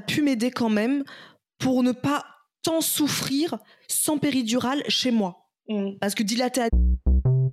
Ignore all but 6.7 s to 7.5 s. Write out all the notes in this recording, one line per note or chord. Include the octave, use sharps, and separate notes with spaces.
B1
C2
C3